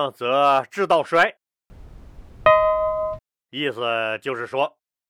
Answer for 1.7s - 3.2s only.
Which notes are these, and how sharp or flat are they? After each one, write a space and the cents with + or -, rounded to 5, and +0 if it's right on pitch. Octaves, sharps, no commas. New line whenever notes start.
D#5 +10 C6 -40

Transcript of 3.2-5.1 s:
意思就是说，